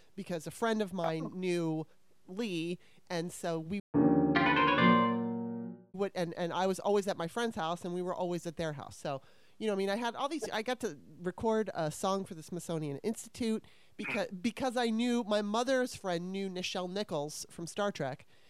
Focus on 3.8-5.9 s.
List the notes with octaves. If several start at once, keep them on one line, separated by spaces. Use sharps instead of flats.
D#2 D3 F3 A#3 C#4
F4 G4
A4 B4
A#4 C5
B4 C#5
A#2 F#3 A#3 C5 D5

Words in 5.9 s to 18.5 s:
would and, and i was always at my friend's house and we were always at their house. So you know, I mean, I had all these. I got to record a song for the Smithsonian Institute because because I knew my mother's friend knew Nichelle Nichols from Star Trek,